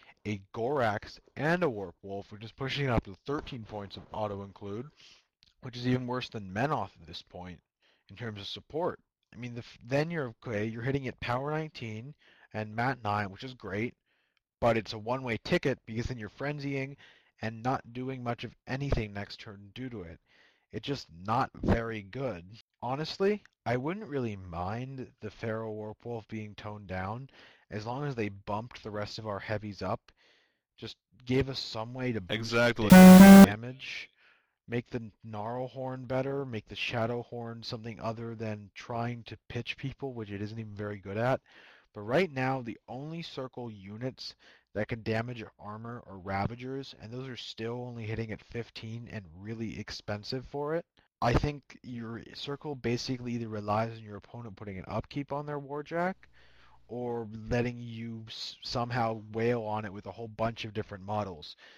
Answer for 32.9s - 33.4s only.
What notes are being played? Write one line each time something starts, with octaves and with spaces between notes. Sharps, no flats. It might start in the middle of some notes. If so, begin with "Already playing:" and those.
F#3
G3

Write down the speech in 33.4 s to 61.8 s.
damage, make the Gnarl Horn better, make the Shadow Horn something other than trying to pitch people, which it isn't even very good at. But right now, the only circle units that can damage armor are Ravagers, and those are still only hitting at 15 and really expensive for it. I think your circle basically either relies on your opponent putting an upkeep on their Warjack, or letting you somehow wail on it with a whole bunch of different models.